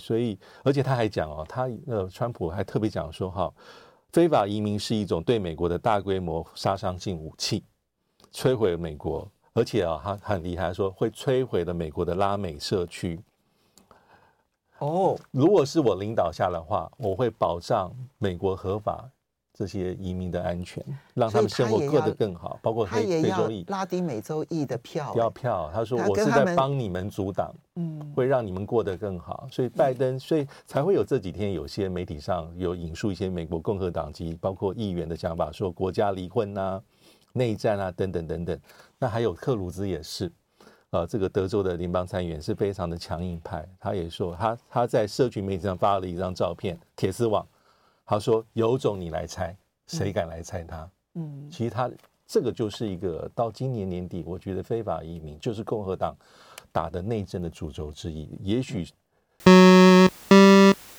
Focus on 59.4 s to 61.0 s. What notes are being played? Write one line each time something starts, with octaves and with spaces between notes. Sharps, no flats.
F#3
G3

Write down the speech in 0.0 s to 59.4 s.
所以，而且他还讲哦，他呃，川普还特别讲说哈，非法移民是一种对美国的大规模杀伤性武器，摧毁美国。而且啊，他很厉害，说会摧毁了美国的拉美社区。哦，如果是我领导下的话，我会保障美国合法这些移民的安全，让他们生活过得更好。包括非非洲裔、拉丁美洲裔的票，要票。他说我是在帮你们阻挡，嗯，会让你们过得更好。所以拜登，所以才会有这几天有些媒体上有引述一些美国共和党籍包括议员的想法，说国家离婚呐。内战啊，等等等等，那还有克鲁兹也是，呃，这个德州的联邦参议员是非常的强硬派。他也说，他他在社群媒体上发了一张照片，铁丝网，他说：“有种你来拆，谁敢来拆他？”嗯，其实他这个就是一个到今年年底，我觉得非法移民就是共和党打的内政的主轴之一，也许